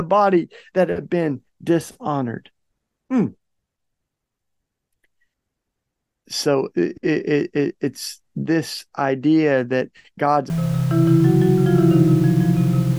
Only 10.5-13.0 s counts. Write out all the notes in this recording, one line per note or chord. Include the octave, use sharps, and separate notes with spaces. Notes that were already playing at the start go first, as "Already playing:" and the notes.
Already playing: E3
C3
C3
C#3 E3 E4
C#3 E3 E4
F#3 F#4
F#3 F#4
C#3
F3 F4
C#3 E3 E4
C3 D#3 D#4
C3
F3
F3
C3
C3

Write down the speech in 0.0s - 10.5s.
body that have been dishonored. Hmm. So it, it, it, it's this idea that God's